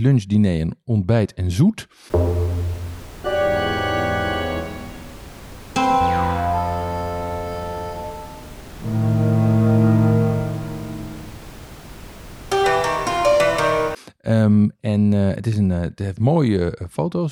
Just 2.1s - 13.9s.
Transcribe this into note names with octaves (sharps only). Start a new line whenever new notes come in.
F2
E2 G#2 F#4 G4 C#5 D5 F#6
C4 B4
F2
A4
A2 D#3
G4
E3
D#3
F4
D5
E3
D#3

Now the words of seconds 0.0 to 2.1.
Lunch, diner, en ontbijt en zoet.